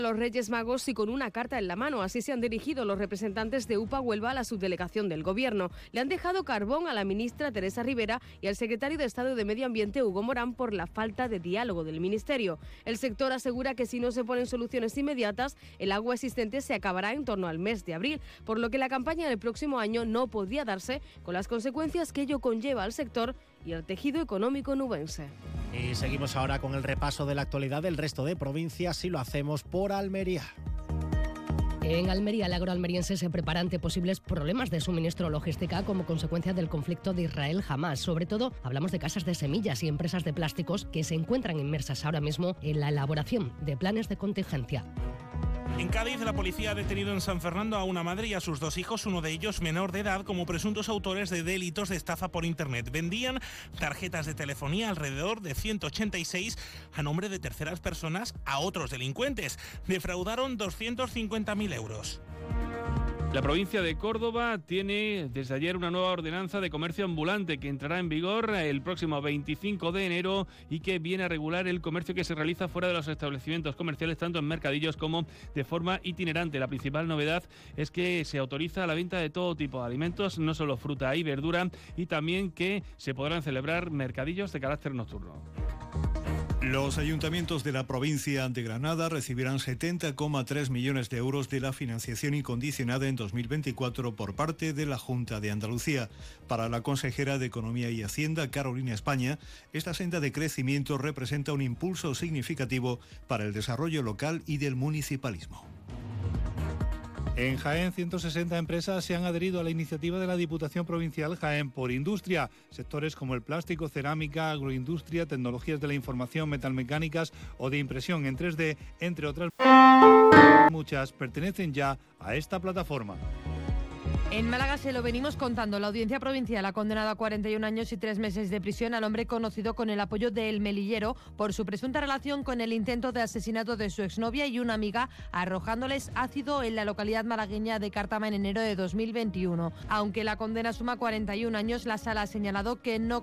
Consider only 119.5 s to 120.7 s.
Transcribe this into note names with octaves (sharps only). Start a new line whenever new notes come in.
C4
A4
D#3 D4 D#4